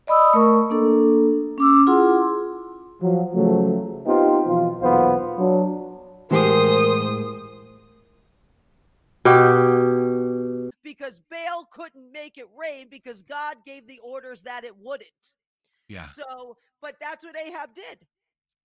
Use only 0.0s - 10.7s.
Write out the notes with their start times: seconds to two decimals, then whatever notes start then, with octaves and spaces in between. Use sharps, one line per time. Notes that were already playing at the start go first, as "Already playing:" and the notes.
0.07 D5 D#5 B5 D#6 E6
0.34 A3 A#4 C#6
0.70 A#3 D4 A4
1.58 C#4 D6 E6
1.87 E4 F4 G#4 F#5 C6
3.02 F3 F#3
3.35 C#3 F3 F#3 A3
4.06 B3 C4 D#4 F4 G4
4.47 B2 E3 F3 F4
4.81 B1 E2 A#2 B3 F4 C5
5.38 F#3 D4
6.31 A2 E3 G#3 G4 G#4 A#4 C5 D#6
9.25 B2 G4